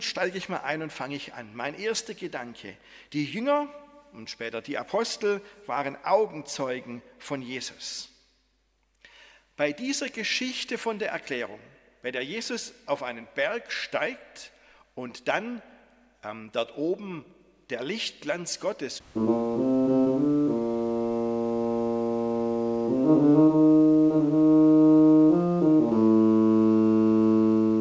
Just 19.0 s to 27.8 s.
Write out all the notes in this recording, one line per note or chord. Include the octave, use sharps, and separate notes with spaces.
A2
A#2
C3
C3
C3
D3
A#2
C3
D#3
C3
D3
D#3
D#3
D#3
D3
D#3
F3
D#3
A#2
A2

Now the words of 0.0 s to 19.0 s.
steige ich mal ein und fange ich an. Mein erster Gedanke. Die Jünger und später die Apostel waren Augenzeugen von Jesus. Bei dieser Geschichte von der Erklärung, bei der Jesus auf einen Berg steigt und dann ähm, dort oben der Lichtglanz Gottes